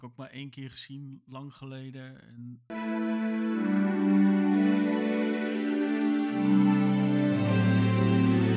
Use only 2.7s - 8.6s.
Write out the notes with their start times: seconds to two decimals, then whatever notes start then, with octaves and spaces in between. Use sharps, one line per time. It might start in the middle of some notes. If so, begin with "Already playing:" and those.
Already playing: A3 E4 B4
3.47 G3 D4 F#4
4.41 A3 D4 F#4 B4
5.36 A3 D4 G4
6.29 C3 G3 D4 A4
7.24 A2 F#3 C4 G4 C5
8.18 A2 F#3 B3 F#4 A4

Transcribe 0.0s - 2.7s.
ook maar één keer gezien, lang geleden. En